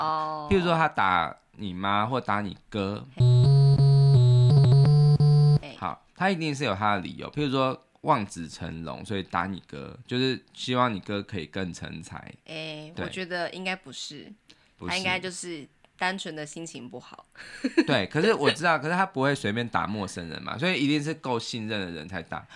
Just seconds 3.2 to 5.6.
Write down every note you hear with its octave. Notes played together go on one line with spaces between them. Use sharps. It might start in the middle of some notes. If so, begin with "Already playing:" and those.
Already playing: B2
C#3
C#3
B2
D3
C#3
B2
C#3
D3
D3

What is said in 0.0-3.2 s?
哦。譬如说他打你妈或打你哥，